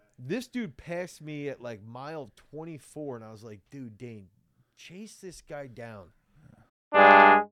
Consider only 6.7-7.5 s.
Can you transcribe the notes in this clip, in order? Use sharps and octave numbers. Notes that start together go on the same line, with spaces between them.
G2 G#3 D4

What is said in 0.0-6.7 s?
This dude passed me at like mile 24, and I was like, dude, Dane, chase this guy down.